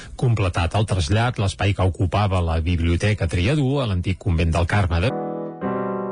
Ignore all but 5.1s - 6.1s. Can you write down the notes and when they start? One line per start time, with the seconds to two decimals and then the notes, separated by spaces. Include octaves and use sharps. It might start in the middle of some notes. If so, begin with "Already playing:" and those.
Already playing: E3 G#3 B3 D4 F#4
5.61 B2 G3 C4